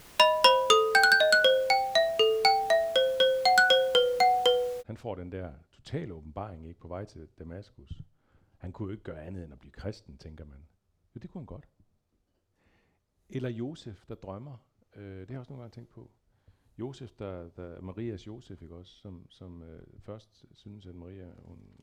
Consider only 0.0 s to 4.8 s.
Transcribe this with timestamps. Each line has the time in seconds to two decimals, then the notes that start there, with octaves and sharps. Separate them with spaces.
0.20 D#5 B5
0.44 C5 B5
0.70 A4 D#6
0.95 G5 G6
1.03 F#6
1.12 G6
1.20 D#5
1.32 F#6
1.44 C5
1.70 G5
1.95 E5
2.19 A4
2.45 G5
2.70 E5
2.96 C5
3.20 C5
3.45 F#5
3.58 F#6
3.70 C5
3.95 B4
4.20 F#5
4.46 B4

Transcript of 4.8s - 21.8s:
Han får den der totale åbenbaring, ikke, på vej til Damaskus. Han kunne jo ikke gøre andet end at blive kristen, tænker man. Jo, det kunne han godt. Eller Josef, der drømmer. Øh, det har jeg også nogle gange tænkt på. Josef, der, der Marias Josef, ikke også, som, som øh, først synes, at Maria, hun,